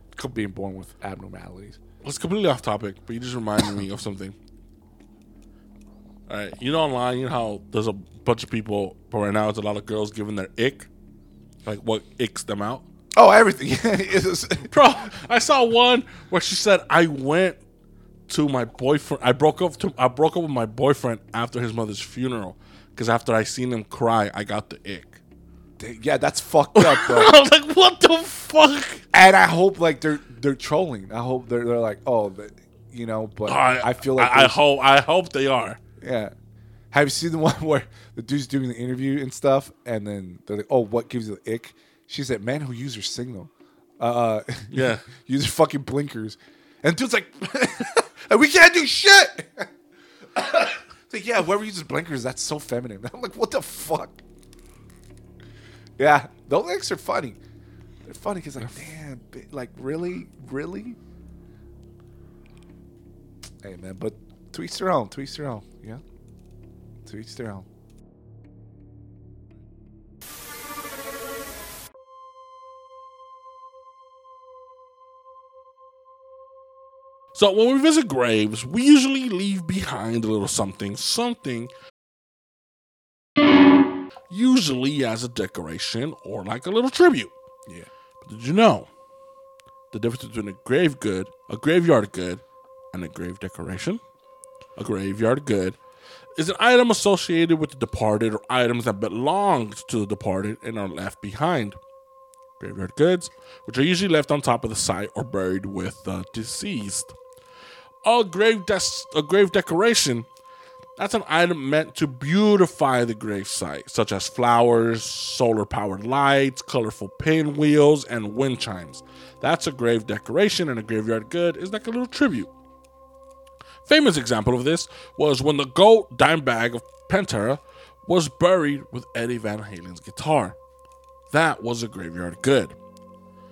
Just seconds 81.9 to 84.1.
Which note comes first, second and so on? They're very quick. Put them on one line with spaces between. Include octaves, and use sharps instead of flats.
D4 F4 F#4 C#4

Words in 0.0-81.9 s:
being born with abnormalities. It's completely off topic, but you just reminded me of something. All right, you know online, you know how there's a bunch of people, but right now it's a lot of girls giving their ick, like what icks them out. Oh, everything. It Bro, I saw one where she said I went to my boyfriend. I broke up to I broke up with my boyfriend after his mother's funeral because after I seen him cry, I got the ick. yeah, that's fucked up, bro. I was like, what the fuck? and I hope like they're they're trolling. I hope they're they're like, oh, the, you know. But I, feel like I, I hope I hope they are. Yeah. Have you seen the one where the dude's doing the interview and stuff, and then they're like, "Oh, what gives you the ick?" She said, "Man who uses your signal, uh, Yeah. uses fucking blinkers," and dude's like, we can't do shit." It's like, yeah, whoever uses blinkers, that's so feminine. I'm like, what the fuck? Yeah, those icks are funny. They're funny because like, damn, like really, really. Hey man, but each their own. Each their own. Yeah. Each their own. So when we visit graves, we usually leave behind a little something, something